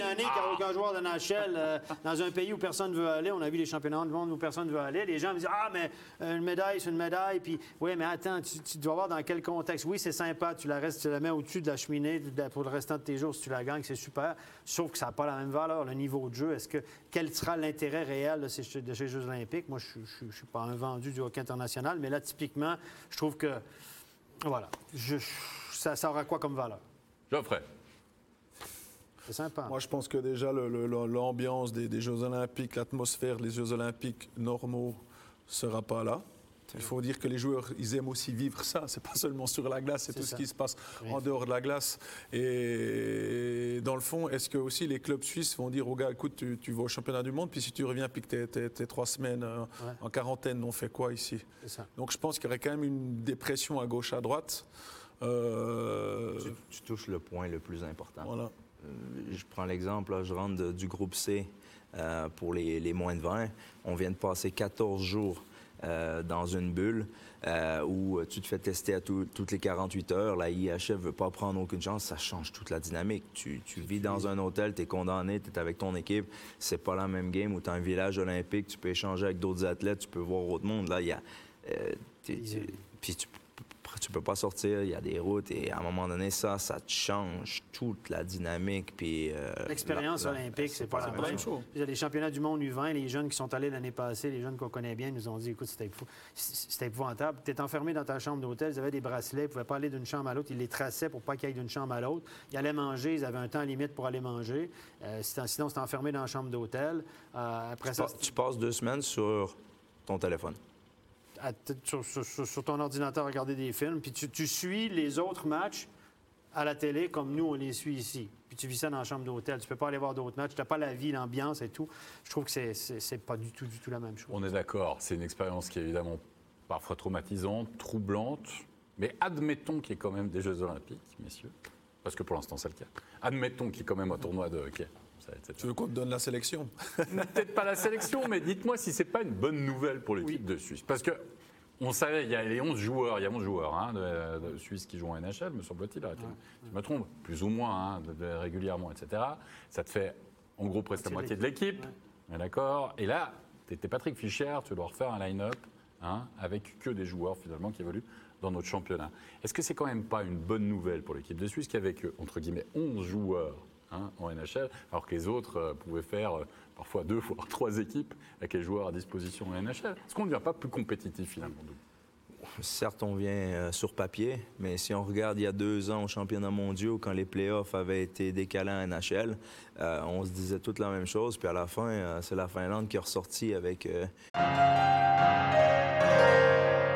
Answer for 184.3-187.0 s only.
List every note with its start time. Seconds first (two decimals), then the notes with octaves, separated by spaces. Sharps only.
184.34 G1 F2 C#3 F5
184.55 F5
184.76 G5
184.97 G5
185.17 G1 F2 C#3 F5
185.52 D#5
185.59 C#5
186.00 G1 F2 C#3 C#5
186.10 C5
186.19 A#4
186.27 C5